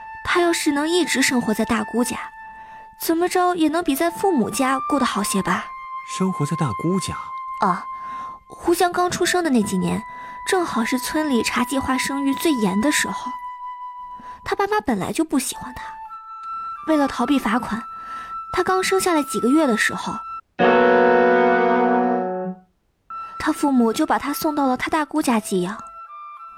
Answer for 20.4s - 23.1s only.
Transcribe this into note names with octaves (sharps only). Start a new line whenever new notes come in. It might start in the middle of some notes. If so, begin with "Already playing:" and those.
F#3 A#3 B3 F#4 A4